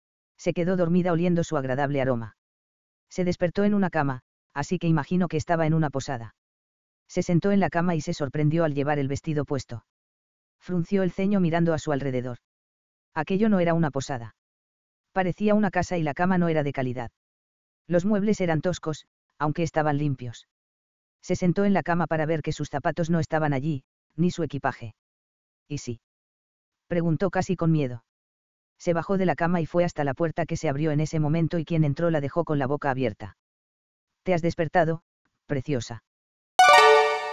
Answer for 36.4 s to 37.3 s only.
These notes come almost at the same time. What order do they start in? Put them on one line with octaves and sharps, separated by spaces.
F#5 D6 D5 A#5 A4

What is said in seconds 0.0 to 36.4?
Se quedó dormida oliendo su agradable aroma. Se despertó en una cama, así que imagino que estaba en una posada. Se sentó en la cama y se sorprendió al llevar el vestido puesto. Frunció el ceño mirando a su alrededor. Aquello no era una posada. Parecía una casa y la cama no era de calidad. Los muebles eran toscos, aunque estaban limpios. Se sentó en la cama para ver que sus zapatos no estaban allí, ni su equipaje. ¿Y sí? Preguntó casi con miedo. Se bajó de la cama y fue hasta la puerta que se abrió en ese momento y quien entró la dejó con la boca abierta. Te has despertado, preciosa.